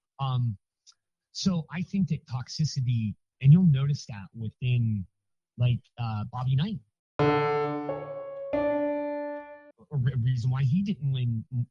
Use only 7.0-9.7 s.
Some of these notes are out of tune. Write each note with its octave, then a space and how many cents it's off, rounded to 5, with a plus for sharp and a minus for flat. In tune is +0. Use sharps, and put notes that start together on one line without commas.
D3 +5
C#5 -5
D4 -10